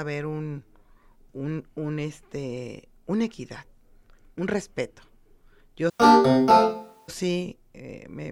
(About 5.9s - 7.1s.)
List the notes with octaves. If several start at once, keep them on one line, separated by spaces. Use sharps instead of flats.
A#3 D4 G4
C3
F3 A3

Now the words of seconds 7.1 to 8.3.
sí eh, me,